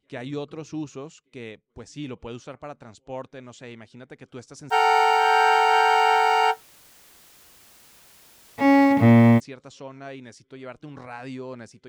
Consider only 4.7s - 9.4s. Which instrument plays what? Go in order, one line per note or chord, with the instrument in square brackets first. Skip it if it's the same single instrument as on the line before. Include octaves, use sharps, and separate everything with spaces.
[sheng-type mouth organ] A4 F#5 G5 A#5 F6 G6
[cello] C#4
A#2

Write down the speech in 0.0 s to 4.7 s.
Que hay otros usos que, pues sí, lo puedes usar para transporte. No sé, imagínate que tú estás en